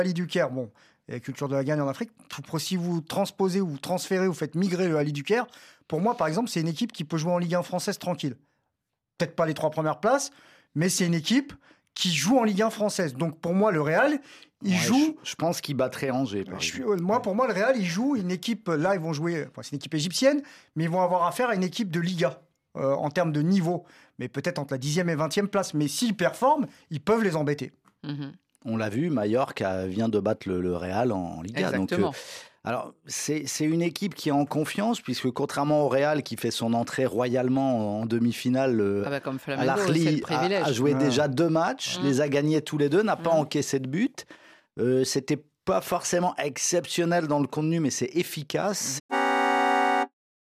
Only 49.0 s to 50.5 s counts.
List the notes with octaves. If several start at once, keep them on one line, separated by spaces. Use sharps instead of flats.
B3 C#4 G4 F#5 A#5